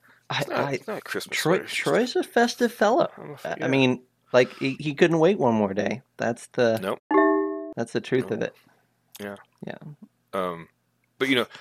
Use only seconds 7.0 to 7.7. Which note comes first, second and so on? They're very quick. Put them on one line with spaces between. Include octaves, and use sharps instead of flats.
D#4 G4 E5